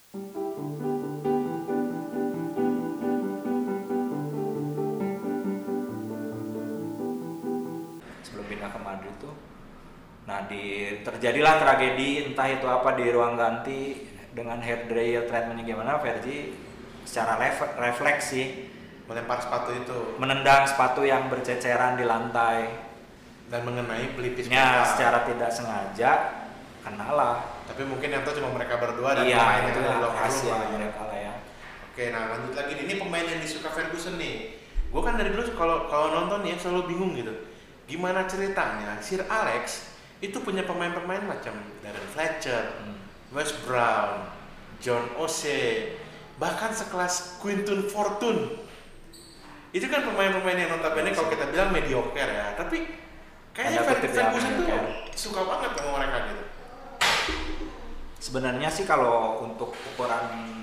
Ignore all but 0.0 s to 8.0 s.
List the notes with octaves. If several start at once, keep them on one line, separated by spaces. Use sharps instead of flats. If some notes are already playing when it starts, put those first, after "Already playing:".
G3
E4 G4
D3
B3 G4
D3
B3 G4
E3
B3 D4 G4
E3
B3 D4 G4
E3
B3 D4 G4
E3
B3 D4 G4
G3
B3 G4
G3
B3 G4
D3
A3 G4
D3
A3 G4
G3
B3 D4 G4
G3
B3 D4 G4
A2
A3 D4
A2
A3 D4
E3
B3 G4
E3
B3 G4
E3